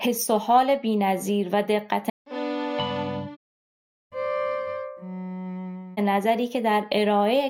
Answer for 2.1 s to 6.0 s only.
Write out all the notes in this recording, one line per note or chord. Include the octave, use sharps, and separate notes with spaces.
B3 D4
C#2 G2 B5
C5 D5
F#3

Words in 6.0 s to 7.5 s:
نظری که در ارائه